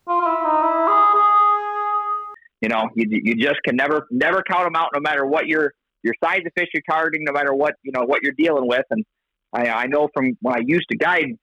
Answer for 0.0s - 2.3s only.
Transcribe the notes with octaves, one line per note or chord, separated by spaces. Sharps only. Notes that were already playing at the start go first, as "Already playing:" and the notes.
F4
F4
E4
D#4
E4
G#4
G#4